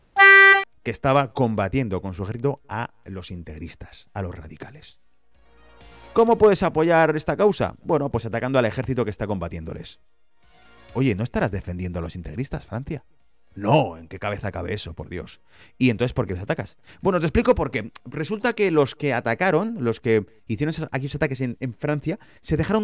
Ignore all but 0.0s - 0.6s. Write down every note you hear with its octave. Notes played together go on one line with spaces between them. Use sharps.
G4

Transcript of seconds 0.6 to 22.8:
que estaba combatiendo con su ejército a los integristas, a los radicales. ¿Cómo puedes apoyar esta causa? Bueno, pues atacando al ejército que está combatiéndoles. Oye, ¿no estarás defendiendo a los integristas, Francia? No, ¿en qué cabeza cabe eso, por Dios? ¿Y entonces por qué les atacas? Bueno, te explico por qué. Resulta que los que atacaron, los que hicieron aquellos ataques en, en, Francia, se dejaron